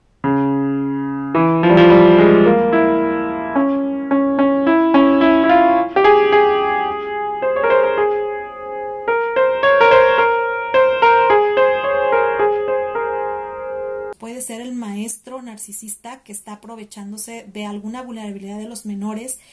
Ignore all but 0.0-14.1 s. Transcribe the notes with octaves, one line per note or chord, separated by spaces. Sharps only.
C#3
E3
F3
G3
F3
G3
G#3
A#3
E4
C#4
C#4
C#4
E4
C#4
E4
E4
F4
G4
G#4
G#4
C5
C#5
A#4
C5
A#4
G#4
A#4
C5
C#5
A#4
C5
A#4
C5
A#4
G#4
C5
C#5
A#4
G#4
C5
A#4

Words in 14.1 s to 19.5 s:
Puede ser el maestro narcisista que está aprovechándose de alguna vulnerabilidad de los menores,